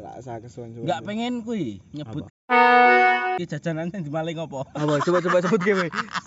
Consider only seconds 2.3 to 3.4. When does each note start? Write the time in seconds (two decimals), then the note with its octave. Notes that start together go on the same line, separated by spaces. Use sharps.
2.51 B3 A#4
2.85 F#4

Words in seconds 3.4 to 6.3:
ke jajanan sing dimaling apa? Apa coba coba sebut ke kowe.